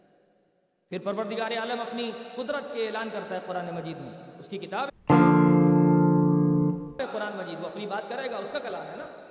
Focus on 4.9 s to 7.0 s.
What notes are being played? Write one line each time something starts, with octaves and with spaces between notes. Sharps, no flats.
D3 F3 A#3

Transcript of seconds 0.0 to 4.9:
پھر پروردگار عالم اپنی قدرت کے اعلان کرتا ہے قرآن مجید میں۔ اس کی کتاب